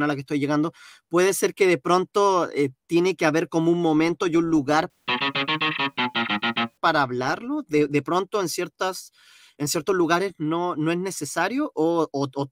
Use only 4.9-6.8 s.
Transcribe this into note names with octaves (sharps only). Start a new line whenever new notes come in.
B2
C#3
C#3
D#3
D#3
C#3
B2
A#2
G#2
A#2
A#2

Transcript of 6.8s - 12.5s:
para hablarlo, de, de pronto en ciertas en ciertos lugares no, no es necesario o,